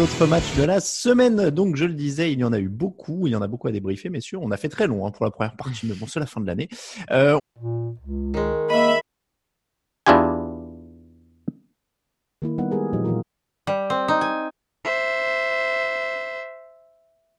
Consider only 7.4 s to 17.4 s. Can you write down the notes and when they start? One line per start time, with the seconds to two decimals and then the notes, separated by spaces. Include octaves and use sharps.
7.58 A#2
7.99 C#2
8.34 D#3 G#3
8.70 A#3 D#5 E5 B5
10.06 E2 D4 E4 F4 G4 G#5
12.42 D#3 A#3 E4
12.58 G3 B3 D#4 B4 F#5
12.71 G3 G#3 G4 G#4 A#4 B4
12.93 A#2 F3 F#3 D#4 G4
13.04 A#2 E3 F#3 F4 A#4
13.67 G3
13.90 C4
14.08 D#4
14.21 G#5
14.84 C5 E5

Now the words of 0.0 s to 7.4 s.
autres matchs de la semaine, donc je le disais, il y en a eu beaucoup, il y en a beaucoup à débriefer, messieurs. On a fait très long hein, pour la première partie, mais bon, c'est la fin de l'année. Euh,